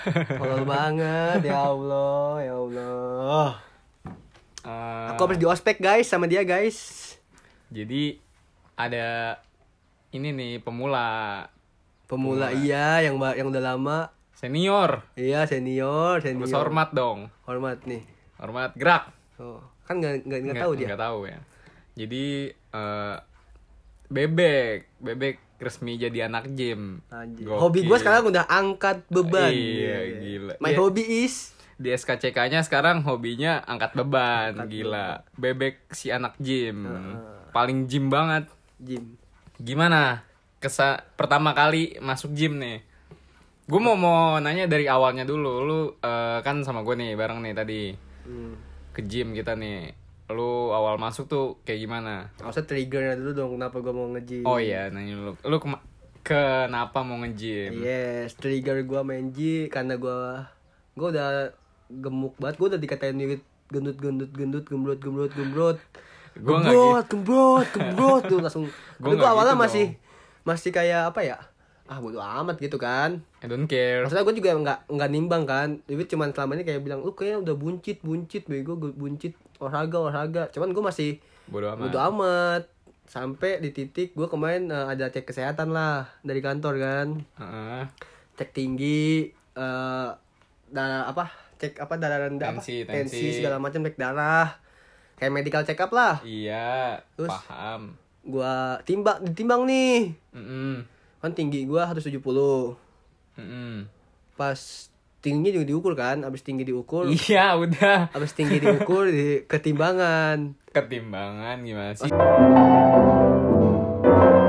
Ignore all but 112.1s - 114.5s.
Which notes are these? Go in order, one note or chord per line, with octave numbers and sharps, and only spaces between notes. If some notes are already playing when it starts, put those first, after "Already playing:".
Already playing: F#2 E3 D4 B4 D5
C5 E5
C3 F#3 C4
F#5 A5
E5 G5
E2 C3 G3 C5 E5
B4 D5
G2 E3 A3
F#2 F#3 C4 B4 D5
C5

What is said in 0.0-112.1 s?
Tolol banget Ya Allah Ya Allah Eh, Aku habis di ospek guys Sama dia guys Jadi ada ini nih pemula Pemula iya Yang yang udah lama senior. Iya senior Senior Harus hormat dong. Hormat nih Hormat gerak. oh. Kan nggak nggak tahu dia Nggak tahu ya. Jadi eh, bebek, bebek resmi jadi anak gym. Hobi gue sekarang udah angkat beban Iya, gila. My Iya. hobby is Di SKCK-nya sekarang hobinya angkat beban, gila. Bebek si anak gym. Paling gym banget. Gym Gimana? Kesa pertama kali masuk gym nih. Gue mau mau nanya dari awalnya dulu. Lu eh, kan sama gue nih bareng nih tadi hmm. ke gym kita nih. Lu awal masuk tuh kayak gimana? Maksudnya triggernya dulu dong kenapa gue mau nge-gym? Oh iya, nanya lu. Lu kema- kenapa mau nge-gym? Yes, trigger gue main G karena gue gue udah gemuk banget, gue udah dikatain mirip gendut gendut gendut gembrot gembrot gembrot. Gua nggak gembrot gembrot gembrot. Tuh langsung. Gua gue awalnya gitu masih masih kayak apa ya? Ah bodo amat gitu kan. I don't care. maksudnya gue juga nggak nggak nimbang kan. Tapi cuman selama ini kayak bilang lu kayaknya udah buncit buncit bego gue buncit olahraga olahraga cuman gue masih Bodo amat. bodo amat sampai di titik gue kemarin eh, ada cek kesehatan lah dari kantor kan Heeh. cek tinggi eh darah apa cek apa darah rendah Tensi, apa tensi. segala macam cek darah kayak medical check up lah Iya, Terus? paham. gua timbang ditimbang nih Mm-mm. kan tinggi gua 170 Mm-mm. pas tingginya juga diukur kan abis tinggi diukur Iya, udah. abis tinggi diukur di ketimbangan Ketimbangan gimana sih?